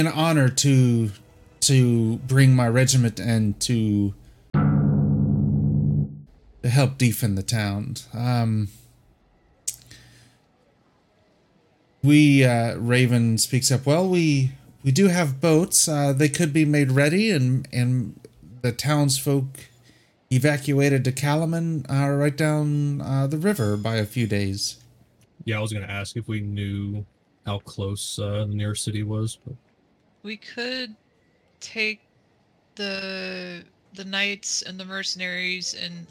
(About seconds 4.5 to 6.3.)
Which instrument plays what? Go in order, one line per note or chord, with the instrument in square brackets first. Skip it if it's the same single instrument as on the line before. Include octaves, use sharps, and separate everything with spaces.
[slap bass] G1 C#2 A#2 D3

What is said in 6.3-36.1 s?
to help defend the town. Um, we uh, Raven speaks up. Well, we we do have boats. Uh, they could be made ready, and and the townsfolk evacuated to Kalaman uh, right down uh, the river by a few days. Yeah, I was going to ask if we knew how close uh, the nearest city was. But We could take the the knights and the mercenaries and